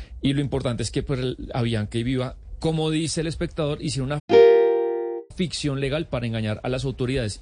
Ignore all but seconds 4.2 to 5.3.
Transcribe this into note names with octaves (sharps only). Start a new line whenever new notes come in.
F4 G4 A#4